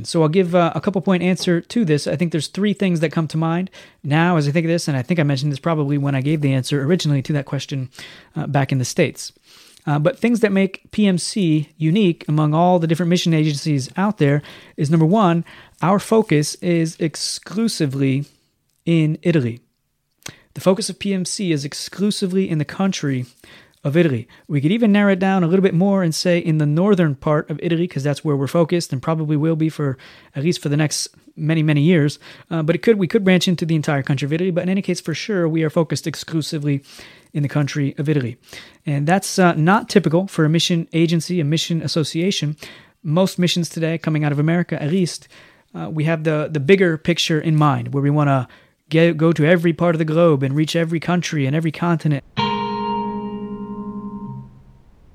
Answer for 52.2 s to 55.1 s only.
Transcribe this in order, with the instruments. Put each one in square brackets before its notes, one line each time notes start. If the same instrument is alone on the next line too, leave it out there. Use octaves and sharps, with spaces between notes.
[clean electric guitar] C2 G#3 A#4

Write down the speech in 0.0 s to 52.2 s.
So I'll give uh, a couple point answer to this. I think there's three things that come to mind now as I think of this, and I think I mentioned this probably when I gave the answer originally to that question uh, back in the States. Uh, but things that make PMC unique among all the different mission agencies out there is number one, our focus is exclusively in Italy. The focus of PMC is exclusively in the country of Italy. We could even narrow it down a little bit more and say in the northern part of Italy, because that's where we're focused and probably will be for at least for the next many many years. Uh, but it could we could branch into the entire country of Italy. But in any case, for sure, we are focused exclusively in the country of Italy, and that's uh, not typical for a mission agency, a mission association. Most missions today, coming out of America at least, uh, we have the the bigger picture in mind, where we want to get, go to every part of the globe and reach every country and every continent